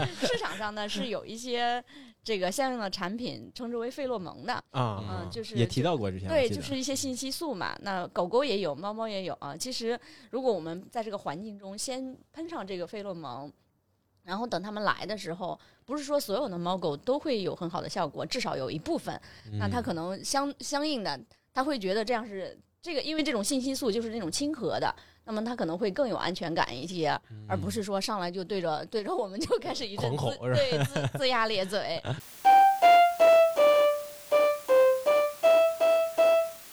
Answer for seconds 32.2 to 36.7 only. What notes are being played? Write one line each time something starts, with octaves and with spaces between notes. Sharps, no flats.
G5
F5
E5
D5
D5
C5
D5
E5
E5
E5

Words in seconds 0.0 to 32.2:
市场上呢是有一些这个相应的产品，称之为费洛蒙的啊，嗯，就是也提到过之前，对，就是一些信息素嘛。那狗狗也有，猫猫也有啊。其实如果我们在这个环境中先喷上这个费洛蒙，然后等它们来的时候，不是说所有的猫狗都会有很好的效果，至少有一部分，那它可能相相应的，它会觉得这样是。这个因为这种信息素就是那种亲和的，那么他可能会更有安全感一些，而不是说上来就对着 对着我们就开始一阵吼，对龇龇牙咧嘴